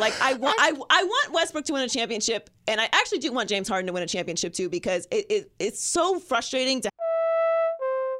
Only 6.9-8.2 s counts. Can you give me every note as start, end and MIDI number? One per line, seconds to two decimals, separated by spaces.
7.01 7.73 76
7.81 8.15 72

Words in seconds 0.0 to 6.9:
Like I want, I, I want Westbrook to win a championship, and I actually do want James Harden to win a championship too because it, it it's so frustrating to